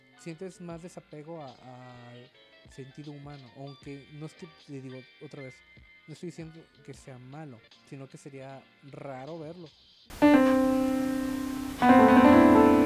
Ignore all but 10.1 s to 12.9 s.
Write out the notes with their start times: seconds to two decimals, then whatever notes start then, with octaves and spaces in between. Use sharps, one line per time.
10.22 D4
10.34 C4
11.82 B3
11.89 C4
11.99 A3
12.08 B3
12.16 C4
12.24 D4
12.32 E4
12.55 A4